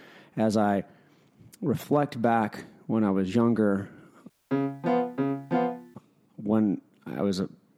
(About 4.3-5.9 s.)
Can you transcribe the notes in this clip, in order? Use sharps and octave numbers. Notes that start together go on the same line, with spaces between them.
C#3
F3 B3 F4
C#3
F3 B3 F4